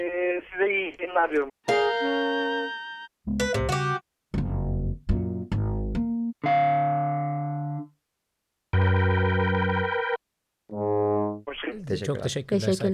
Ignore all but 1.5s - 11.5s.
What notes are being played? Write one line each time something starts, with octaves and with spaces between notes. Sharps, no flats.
G#4 A#4 F5 A#5 G6
C#4
C#2 G#3 B3
B4
C2 A2 C3
C#3 G3 F#4 G4
F#1 F2
F#2 A#2
G#1
A#3
D3 F5
F#2 A#4 B4 G5
G#2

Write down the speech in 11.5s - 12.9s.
Hoşçakalın. Teşekkürler. Çok teşekkürler, Teşekkürler.